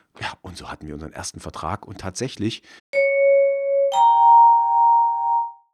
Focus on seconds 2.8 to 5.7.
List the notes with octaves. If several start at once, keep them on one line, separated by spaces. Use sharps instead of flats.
C#5
G5 A#5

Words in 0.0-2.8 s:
Ja, und so hatten wir unseren ersten Vertrag. Und tatsächlich